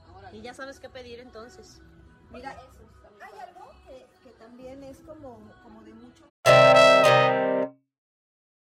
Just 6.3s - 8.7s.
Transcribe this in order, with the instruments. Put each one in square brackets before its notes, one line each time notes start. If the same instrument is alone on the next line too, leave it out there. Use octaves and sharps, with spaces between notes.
[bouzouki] C3 D#3 G3 C4 [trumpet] E5
[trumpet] E5
[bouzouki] C3 D#3 G3 C4 [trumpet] D#5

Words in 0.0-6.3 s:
ahora. Y ya sabes qué pedir entonces. Mira, hay algo que, que también es como, como de mucho